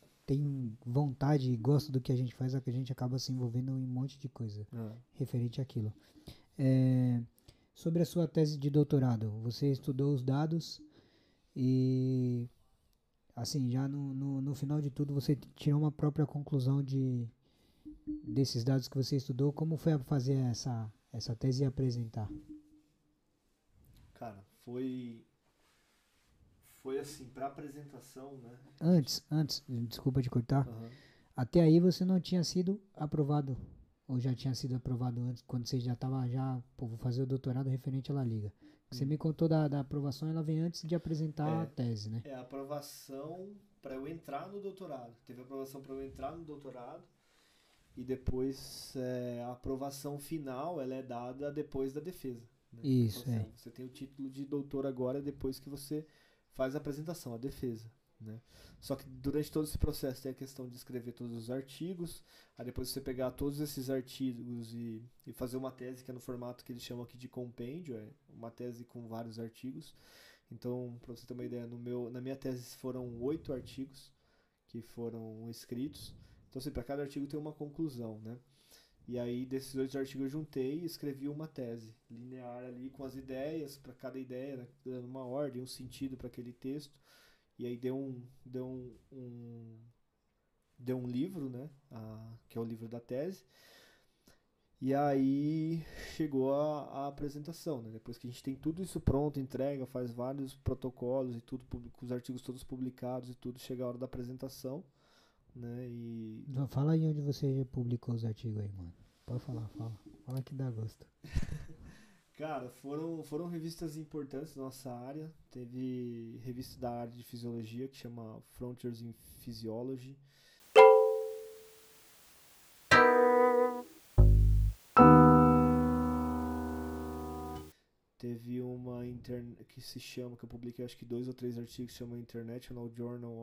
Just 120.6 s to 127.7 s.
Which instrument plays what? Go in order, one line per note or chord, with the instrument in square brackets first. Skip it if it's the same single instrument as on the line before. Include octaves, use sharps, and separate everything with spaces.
[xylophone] A4 C5 G5 B5
[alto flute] B3 [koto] D#4 E4 G4 [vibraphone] A#4 B4
[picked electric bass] G#1
[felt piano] D#2 B3 E6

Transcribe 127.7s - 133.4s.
Teve uma que se chama, que eu publiquei acho que dois ou três artigos, chama International Journal